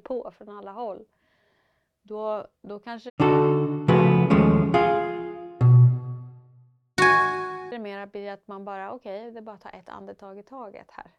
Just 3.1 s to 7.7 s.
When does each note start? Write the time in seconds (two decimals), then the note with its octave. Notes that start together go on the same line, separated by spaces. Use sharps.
3.20 D3 D#4 F#4 A4
3.88 C#3 F3 A3 B3 F#4 B4
4.30 D#2 F3 G#3 A3 C#4
4.74 F4 G#4 F5
5.61 B2
6.98 F#4 G#5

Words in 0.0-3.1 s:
på från alla håll. Då, då kanske